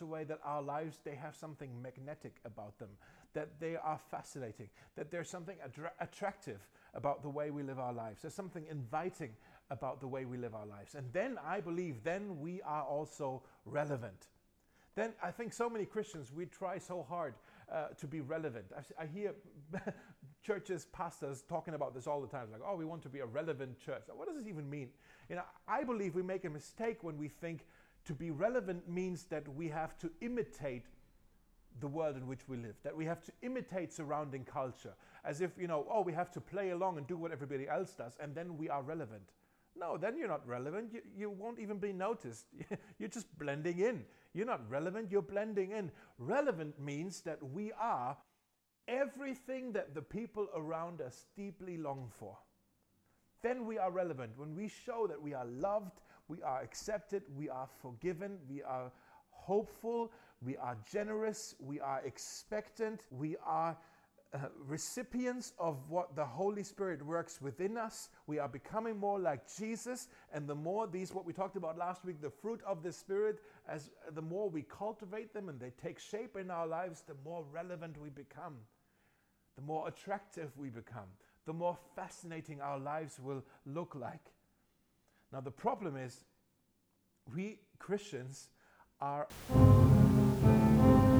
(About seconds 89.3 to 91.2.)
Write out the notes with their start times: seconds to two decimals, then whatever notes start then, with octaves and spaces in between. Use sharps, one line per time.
89.51 F#1 B1 G#2 B2 C4
89.87 C3 F3 G#3
90.40 D2 A2 C3 A3
90.77 G1 F2 G#2 C3 C4